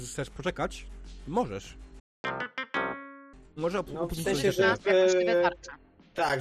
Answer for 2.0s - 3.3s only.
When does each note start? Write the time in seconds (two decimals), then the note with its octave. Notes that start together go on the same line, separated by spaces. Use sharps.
2.24 C2 C3 F3 C4
2.40 B3
2.58 C4
2.74 C2 C3 F3 C#4